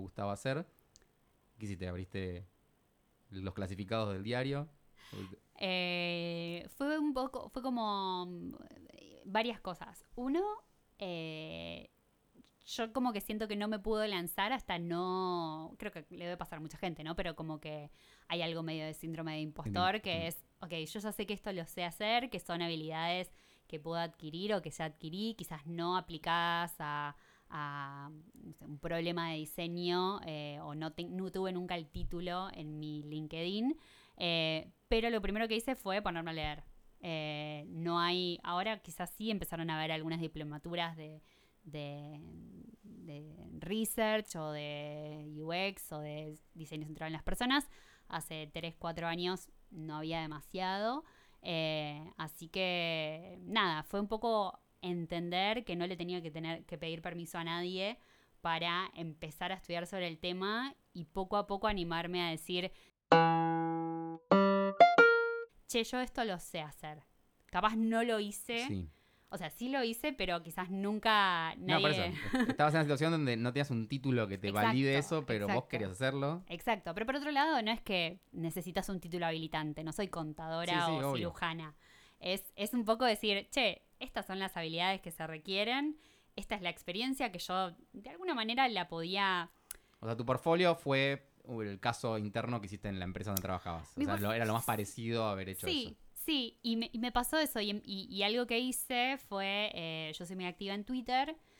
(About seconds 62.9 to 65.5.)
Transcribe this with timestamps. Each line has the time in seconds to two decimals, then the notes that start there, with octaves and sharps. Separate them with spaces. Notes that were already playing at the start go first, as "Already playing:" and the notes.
63.12 E3
64.31 G3
64.80 F5
64.98 A#4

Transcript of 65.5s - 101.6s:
che, yo esto lo sé hacer. Capaz no lo hice O sea, sí lo hice, pero quizás nunca nadie... No, por eso. Estabas en una situación donde no tenías un título que te Exacto, valide eso, pero vos querías hacerlo. Exacto, pero por otro lado no es que necesitas un título habilitante, no soy contadora Sí, sí, o obvio. cirujana. Es, es un poco decir, che, estas son las habilidades que se requieren, esta es la experiencia que yo de alguna manera la podía... O sea, tu portfolio fue el caso interno que hiciste en la empresa donde trabajabas. O sea, lo- era lo más parecido a haber hecho Sí, eso. sí, y me, y me pasó eso y, y- y algo que hice fue, eh, yo soy muy activa en Twitter,